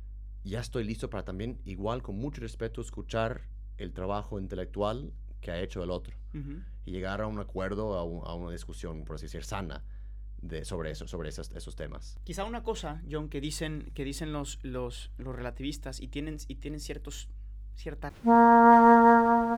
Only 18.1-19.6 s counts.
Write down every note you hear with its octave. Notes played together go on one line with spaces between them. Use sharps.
A#3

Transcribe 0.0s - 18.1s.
ya estoy listo para también, igual, con mucho respeto, escuchar el trabajo intelectual que ha hecho el otro Ujú. y llegar a un acuerdo, a, un- a una discusión, por así decir, sana de, sobre, eso, sobre esos, esos temas. Quizá una cosa, John, que dicen, que dicen los, los, los relativistas y tienen, y tienen ciertos, cierta